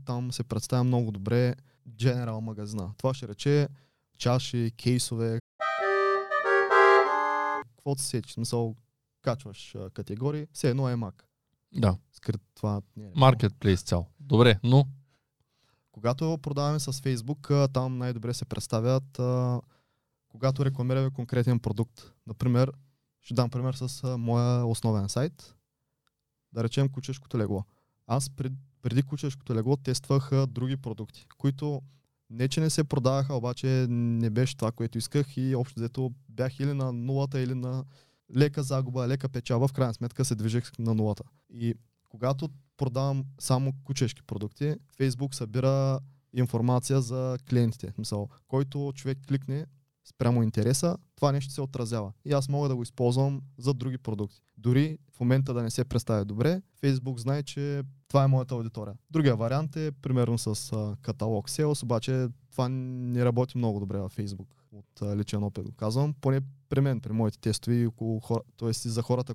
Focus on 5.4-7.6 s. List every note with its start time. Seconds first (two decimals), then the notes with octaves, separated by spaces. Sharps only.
5.61 D#5 E5 G5
5.81 G4 D5 D#5
6.30 D5 D#5
6.44 G4 A#4 C#5
6.70 G4 G#4 A#4 C5 E5
7.05 D4 G#4 C6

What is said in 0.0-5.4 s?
там се представя много добре General магазина. Това ще рече чаши, кейсове,